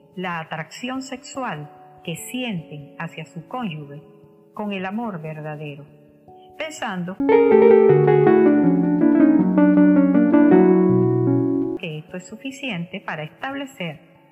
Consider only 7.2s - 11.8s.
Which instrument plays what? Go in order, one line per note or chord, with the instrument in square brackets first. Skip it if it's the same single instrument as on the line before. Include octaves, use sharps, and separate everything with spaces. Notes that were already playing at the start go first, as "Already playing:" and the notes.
Already playing: [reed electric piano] C#4
A4
G#4 A#4
A3 G4 A4
A#4
G4 A4
D3 F#4 G#4
F#4 G#4
A3 E4 F#4
D4
F3 C#4
D4
A#3 D4 E4
E4
C#4 D#4
F#3
D4
F#3 D4
C#4
A#3 D4
D4 E4
F#3 E4 F#4
B2
C#4